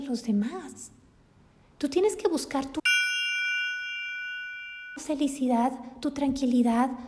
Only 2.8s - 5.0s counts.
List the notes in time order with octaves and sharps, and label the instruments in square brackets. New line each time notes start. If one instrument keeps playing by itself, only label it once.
[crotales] F#6 D7 F7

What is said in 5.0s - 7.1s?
felicidad, tu tranquilidad,